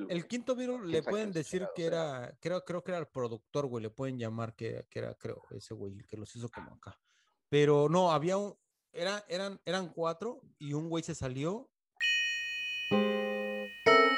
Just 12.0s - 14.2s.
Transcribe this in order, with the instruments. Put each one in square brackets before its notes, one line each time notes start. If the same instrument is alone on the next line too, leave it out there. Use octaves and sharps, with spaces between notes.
[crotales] A#6 D#7 F#7
[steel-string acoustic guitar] G#3 G4 C5
[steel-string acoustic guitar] C4 C#4 [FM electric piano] A4 A#4 E5 [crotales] E6 A#6 C#7